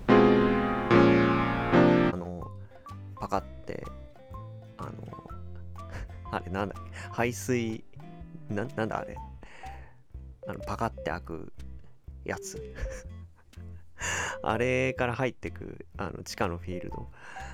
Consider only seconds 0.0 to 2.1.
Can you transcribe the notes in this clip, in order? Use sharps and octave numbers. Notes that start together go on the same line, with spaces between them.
B2 G#3 C4 F4 G#4
A#2 F3 G#3 C#4
C3 F3 A#3 D4